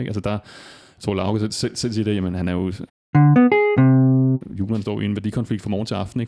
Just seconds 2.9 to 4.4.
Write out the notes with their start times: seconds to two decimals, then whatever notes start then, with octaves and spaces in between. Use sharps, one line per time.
3.15 D3
3.36 B3
3.52 G#4
3.78 C3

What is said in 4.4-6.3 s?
Julen står i en værdikonflikt fra morgen til aften, ikke?